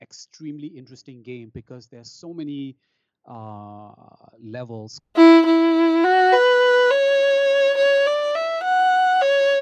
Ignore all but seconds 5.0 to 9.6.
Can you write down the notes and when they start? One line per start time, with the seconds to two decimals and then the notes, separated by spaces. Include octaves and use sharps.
5.17 E4
5.46 E4
6.04 F#4
6.33 B4
6.91 C#5
7.77 C#5
8.06 D5
8.35 E5
8.64 F#5
9.22 C#5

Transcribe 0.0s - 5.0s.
extremely interesting game because there's so many uh, levels